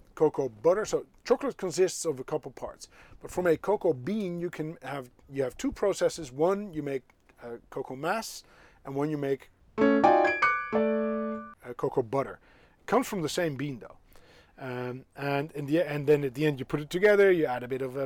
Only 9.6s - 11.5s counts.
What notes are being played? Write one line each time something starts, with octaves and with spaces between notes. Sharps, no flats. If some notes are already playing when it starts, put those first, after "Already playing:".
A3 C#4
D#4 F4 F#4 D5 G5 G#5
G#6 D7
D6 F#6 C#7
A3 D5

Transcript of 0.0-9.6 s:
cocoa butter. So chocolate consists of a couple parts, but from a cocoa bean you can have you have two processes. One you make uh, cocoa mass, and one you make